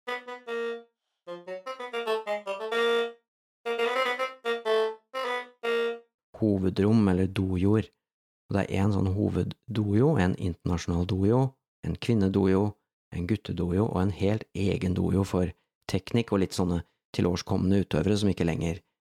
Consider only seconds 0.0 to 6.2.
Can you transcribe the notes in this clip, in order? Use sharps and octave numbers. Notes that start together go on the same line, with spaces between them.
B3
B3
A#3
F3
F#3
C4
B3
A#3
A3
G#3
G3
A3
A#3
A#3
A#3
B3
C4
B3
C4
A#3
A3
C4
B3
A#3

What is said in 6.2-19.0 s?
hovedrom, eller dojoer. Og det er én sånn hoveddojo, en internasjonal dojo, en kvinnedojo, en guttedojo og en helt egen dojo for teknikk og litt sånne tilårskomne utøvere som ikke lenger